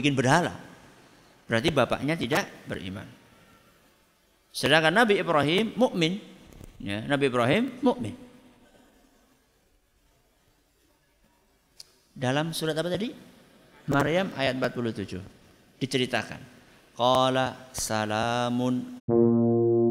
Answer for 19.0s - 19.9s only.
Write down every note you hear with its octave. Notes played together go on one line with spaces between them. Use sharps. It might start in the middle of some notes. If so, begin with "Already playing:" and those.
A#2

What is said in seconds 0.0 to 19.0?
bikin berhala. Berarti bapaknya tidak beriman. Sedangkan Nabi Ibrahim mukmin. Ya, Nabi Ibrahim mukmin. Dalam surat apa tadi? Maryam ayat 47 diceritakan. Qala salamun